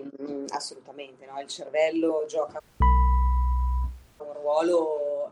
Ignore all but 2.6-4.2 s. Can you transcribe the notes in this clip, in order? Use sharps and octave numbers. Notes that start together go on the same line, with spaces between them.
B1 B5